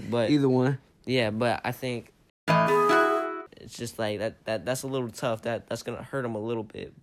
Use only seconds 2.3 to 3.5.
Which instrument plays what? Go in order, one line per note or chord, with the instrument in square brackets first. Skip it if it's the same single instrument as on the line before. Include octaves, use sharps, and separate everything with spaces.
[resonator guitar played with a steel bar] A2 E3 D#5
[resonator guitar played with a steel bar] B3 [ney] G#4
[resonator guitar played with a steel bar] E4 F#4 F#5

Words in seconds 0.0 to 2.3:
But either one, yeah, but I think